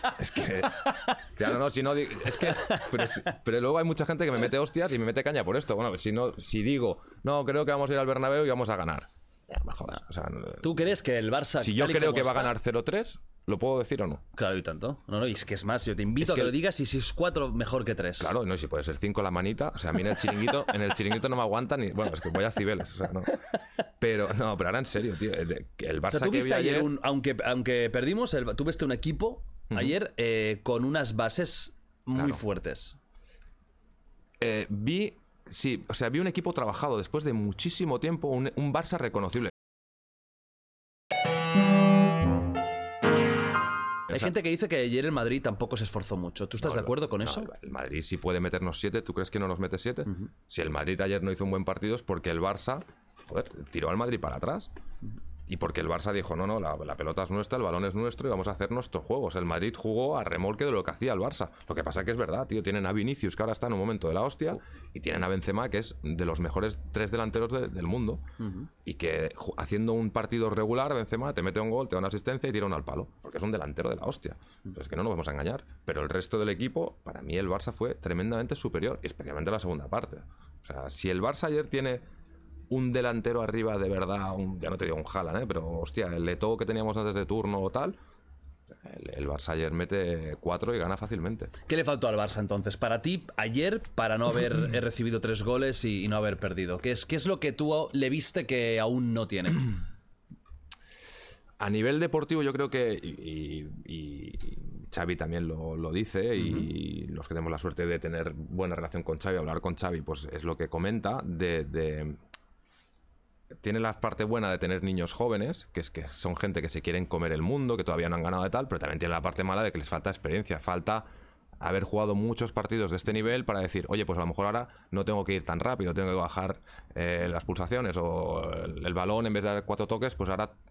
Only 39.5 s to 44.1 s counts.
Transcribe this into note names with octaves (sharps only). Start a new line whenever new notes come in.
F#5
E3 B4
G3
F2
A4 F5
F2 G#2 D#3 G#3 A#3
C6 D#6 F6 G6